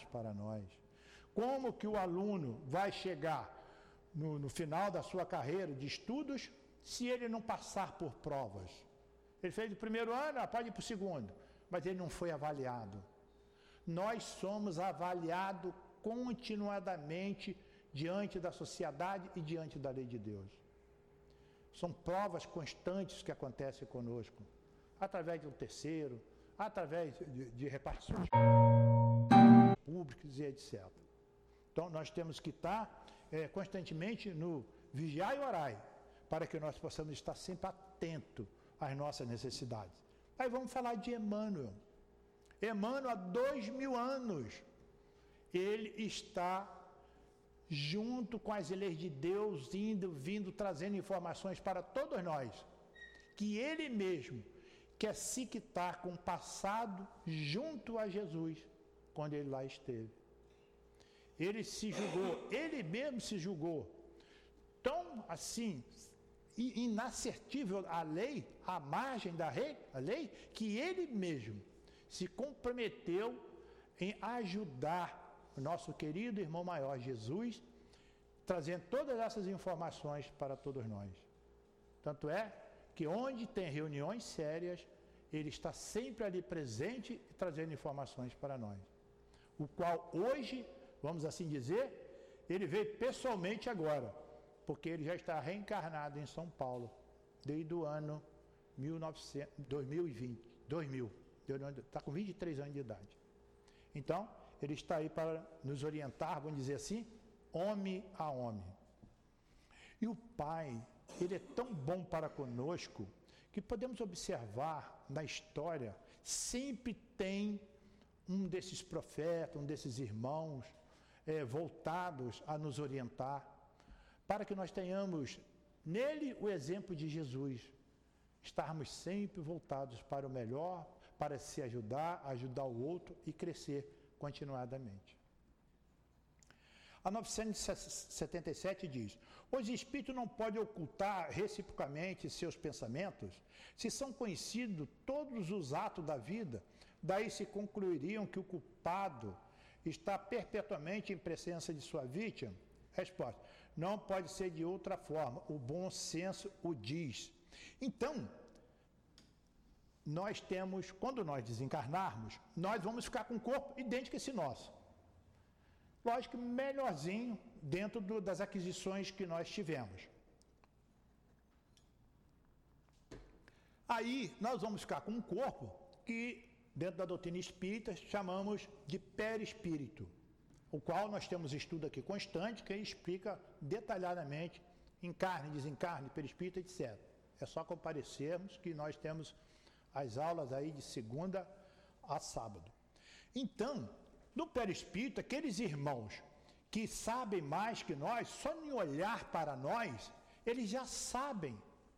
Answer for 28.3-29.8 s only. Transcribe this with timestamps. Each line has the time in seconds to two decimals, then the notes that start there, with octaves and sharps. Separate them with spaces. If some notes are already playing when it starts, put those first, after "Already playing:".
28.33 A#2 C#5 A#5
29.31 B2 E3 G3 A#3 G5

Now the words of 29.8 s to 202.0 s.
públicas e etc. Então, nós temos que estar é, constantemente no vigiar e orar, para que nós possamos estar sempre atentos às nossas necessidades. Aí vamos falar de Emmanuel. Emmanuel, há dois mil anos, ele está junto com as leis de Deus, indo, vindo, trazendo informações para todos nós, que ele mesmo quer se quitar com o passado junto a Jesus, quando ele lá esteve. Ele se julgou, ele mesmo se julgou tão assim inassertível à lei, à margem da lei, a lei, que ele mesmo se comprometeu em ajudar o nosso querido irmão maior Jesus, trazendo todas essas informações para todos nós. Tanto é que onde tem reuniões sérias, ele está sempre ali presente e trazendo informações para nós. O qual hoje vamos assim dizer, ele veio pessoalmente agora, porque ele já está reencarnado em São Paulo, desde o ano 1900, 2020, 2000, está com 23 anos de idade. Então, ele está aí para nos orientar, vamos dizer assim, homem a homem. E o Pai, ele é tão bom para conosco, que podemos observar na história, sempre tem um desses profetas, um desses irmãos, é, voltados a nos orientar, para que nós tenhamos nele o exemplo de Jesus. estarmos sempre voltados para o melhor, para se ajudar, ajudar o outro e crescer continuadamente. A 977 diz: Os espíritos não podem ocultar reciprocamente seus pensamentos, se são conhecidos todos os atos da vida, daí se concluiriam que o culpado está perpetuamente em presença de sua vítima? Resposta: Não pode ser de outra forma, o bom senso o diz. Então, nós temos, quando nós desencarnarmos, nós vamos ficar com um corpo idêntico a esse nosso. Lógico, melhorzinho dentro do, das aquisições que nós tivemos. Aí nós vamos ficar com um corpo que, dentro da doutrina espírita, chamamos de perispírito, o qual nós temos estudo aqui constante que explica detalhadamente encarne, desencarne, perispírito, etc. É só comparecermos que nós temos as aulas aí de segunda a sábado. Então, no perispírito, aqueles irmãos que sabem mais que nós, só em olhar para nós, eles já sabem